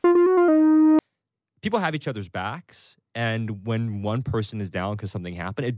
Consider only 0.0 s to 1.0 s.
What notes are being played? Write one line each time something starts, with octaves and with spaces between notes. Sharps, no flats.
F4
F4
F#4
F4
D#4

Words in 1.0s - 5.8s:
People have each other's backs, and when one person is down because something happened, it